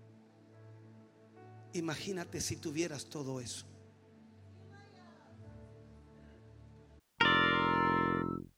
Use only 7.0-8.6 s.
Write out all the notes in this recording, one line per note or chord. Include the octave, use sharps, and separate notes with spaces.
F1 A#4 D5 A#5 C6 E6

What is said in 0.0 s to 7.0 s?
Imagínate si tuvieras todo eso.